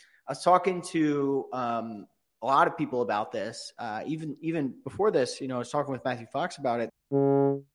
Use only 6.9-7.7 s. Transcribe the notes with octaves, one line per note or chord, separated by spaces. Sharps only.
C#3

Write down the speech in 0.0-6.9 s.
I was talking to um, a lot of people about this. Uh, even even before this, you know, I was talking with Matthew Fox about it.